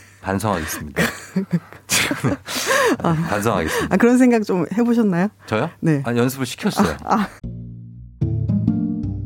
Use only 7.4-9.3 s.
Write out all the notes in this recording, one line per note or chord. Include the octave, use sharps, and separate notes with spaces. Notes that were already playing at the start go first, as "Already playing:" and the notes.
A#1
E2 A2 D3
A2 E3 G3 G#3
F3 A3 A#3 D4
B1 G2